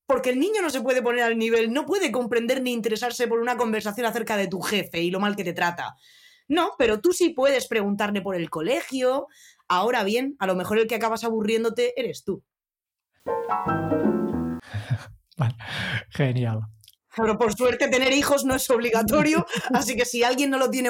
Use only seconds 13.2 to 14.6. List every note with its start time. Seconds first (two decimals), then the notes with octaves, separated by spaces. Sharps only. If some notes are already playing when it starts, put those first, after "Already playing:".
13.26 A#4 C5 A5
13.49 F#5 G#5 A#5 B5 C#6 E6
13.66 G#1 E3 G5 E6 G6
13.90 C#4 D#4 A#4 B4 D#5
14.03 F3 G#3 A3 C#4 F#4
14.32 E2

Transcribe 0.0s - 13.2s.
Porque el niño no se puede poner al nivel, no puede comprender ni interesarse por una conversación acerca de tu jefe y lo mal que te trata. No, pero tú sí puedes preguntarle por el colegio. Ahora bien, a lo mejor el que acabas aburriéndote eres tú.